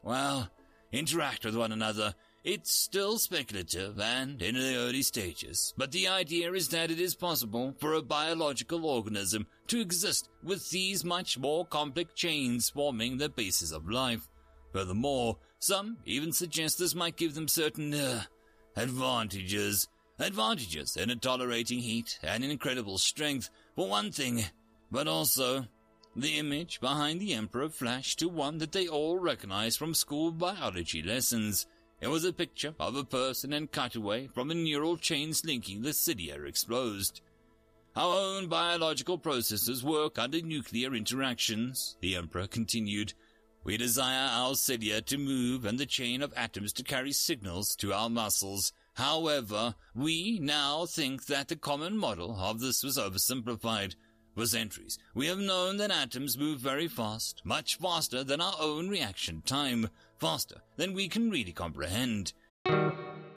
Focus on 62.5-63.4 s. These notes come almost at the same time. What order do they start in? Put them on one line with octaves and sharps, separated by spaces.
F#4 D#3 G3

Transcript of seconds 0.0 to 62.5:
well, interact with one another. It's still speculative and in the early stages, but the idea is that it is possible for a biological organism to exist with these much more complex chains forming the basis of life. Furthermore, some even suggest this might give them certain uh, advantages. Advantages in tolerating heat and incredible strength, for one thing, but also the image behind the Emperor flashed to one that they all recognized from school biology lessons. It was a picture of a person and cutaway from the neural chains linking the cilia exposed. Our own biological processes work under nuclear interactions, the Emperor continued. We desire our cilia to move and the chain of atoms to carry signals to our muscles. However, we now think that the common model of this was oversimplified. For centuries, we have known that atoms move very fast, much faster than our own reaction time, faster than we can really comprehend.